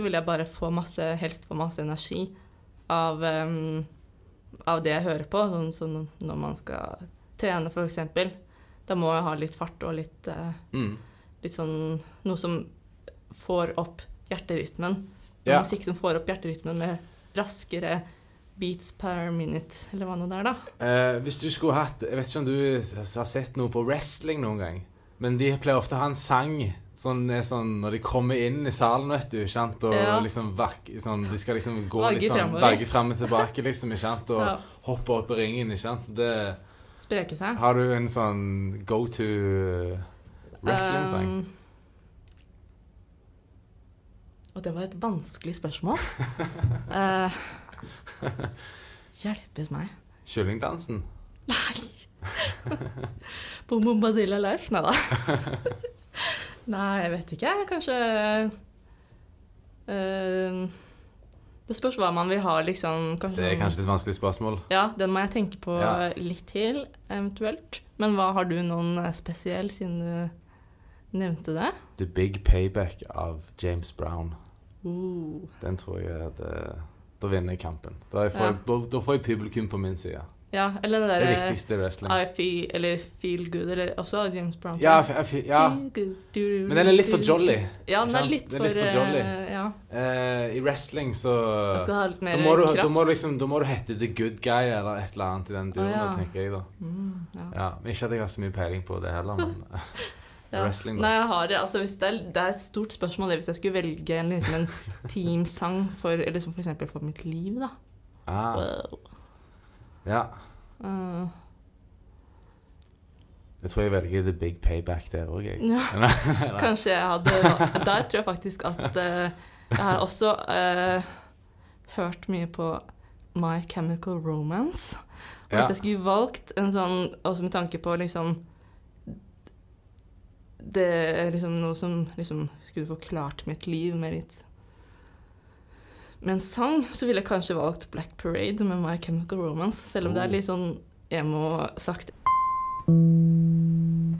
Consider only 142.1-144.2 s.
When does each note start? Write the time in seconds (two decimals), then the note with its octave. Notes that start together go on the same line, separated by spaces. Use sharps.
142.26 C6
142.88 E3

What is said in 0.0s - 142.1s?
vil jeg bare få masse, helst få masse energi av, um, av det jeg hører på. Sånn, sånn når man skal trene, eksempel. Da må jeg ha litt fart og litt, uh, Mm. litt sånn Noe som får opp hjerterytmen. Ja. Musikk som får opp hjerterytmen med raskere beats per minute, eller hva nå det er, da. Eh, hvis du skulle hatt Jeg vet ikke om du har sett noe på wrestling noen gang, men de pleier ofte å ha en sang sånn, sånn når de kommer inn i salen, vet du, ikke sant, og Ja. liksom vak, sånn, De skal liksom gå Vagge litt sånn. Vagge fram og tilbake, liksom, ikke sant, og Ja. hoppe opp i ringen, ikke sant. Så det Spreke seg. Har du en sånn go to wrestling-sang? Um, og det var et vanskelig spørsmål. Eh, hjelpes meg. Kyllingdansen? Nei! Bom Bombadilla Life? Nei da. Nei, jeg vet ikke. Kanskje uh, Det spørs hva man vil ha, liksom. Kanskje, Det er kanskje et vanskelig spørsmål. Ja, den må jeg tenke på Ja. litt til, eventuelt. Men hva har du noen eh, spesiell, siden du nevnte det? The Big Payback av James Brown. Uh. Den tror jeg det Da vinner jeg kampen. Da, får Ja. jeg, da får jeg publikum på min side. Ja, eller det Det viktigste i wrestling. I feel, eller Feel Good, eller også James Brown. Ja, ja. Men den er litt for jolly. Ja, den er litt Den for, er litt for jolly. eh, Ja, Uh, I wrestling så da må, du, da, må liksom, da må du hete The Good Guy eller et eller annet i den duren, ah, tenker jeg da. mm, ja. Ja, men Ikke at jeg har så mye peiling på det heller, men Ja. wrestling, da. Nei, jeg har det. Altså, hvis det, er, det er et stort spørsmål det hvis jeg skulle velge en, liksom, en teamsang for liksom f.eks. for mitt liv, da. Ah, Wow. ja. Uh, Jeg tror jeg velger The Big Payback der òg, jeg. ja. Kanskje jeg hadde Der tror jeg faktisk at uh, Jeg har også uh, hørt mye på My Chemical Romance. Og Ja. hvis jeg skulle valgt en sånn, også med tanke på liksom Det er liksom noe som liksom skulle forklart mitt liv med litt Med en sang så ville jeg kanskje valgt Black Parade med My Chemical Romance. Selv om det er Oh. litt sånn emo-sagt,